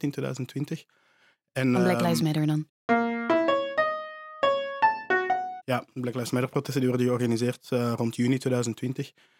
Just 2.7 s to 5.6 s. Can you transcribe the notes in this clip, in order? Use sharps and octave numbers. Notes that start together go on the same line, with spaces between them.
A#3
E4
C#5
D#5
C#5
A5
F#4
F#5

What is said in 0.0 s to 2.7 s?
in 2020. En, Black ehm, Lives Matter dan?